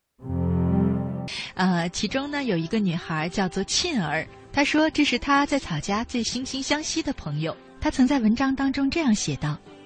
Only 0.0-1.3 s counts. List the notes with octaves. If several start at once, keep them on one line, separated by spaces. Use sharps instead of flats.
F2 C3
G3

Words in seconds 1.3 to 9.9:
呃，其中呢有一个女孩叫做沁儿，她说这是她在草家最惺惺相惜的朋友。她曾在文章当中这样写道